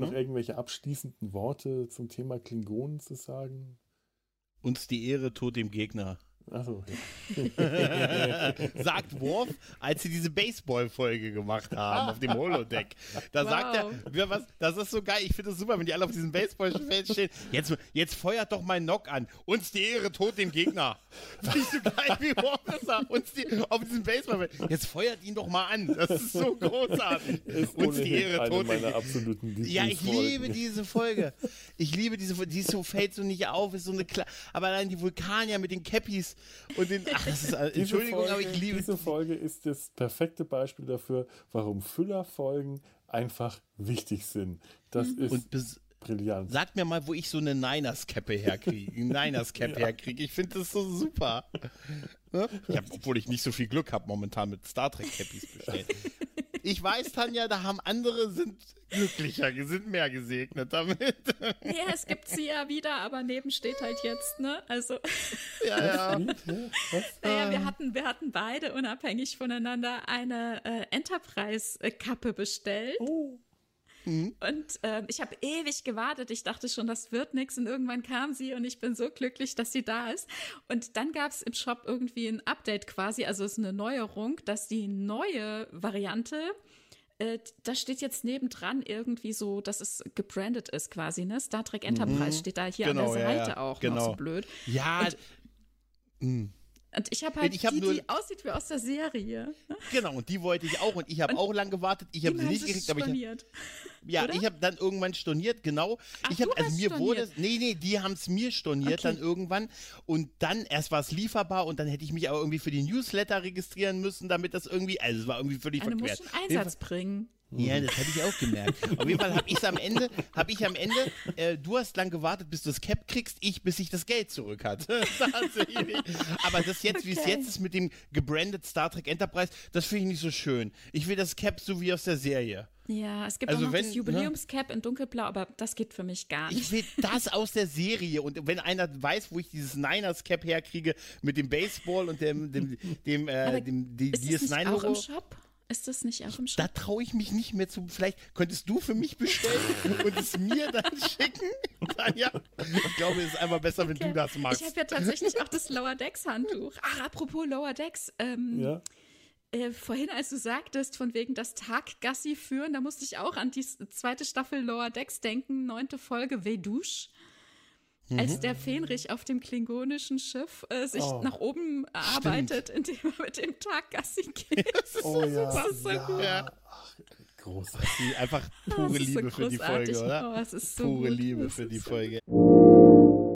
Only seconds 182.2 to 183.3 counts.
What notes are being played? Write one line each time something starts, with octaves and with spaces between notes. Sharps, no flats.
A#1 G#2 F3 A#3 D4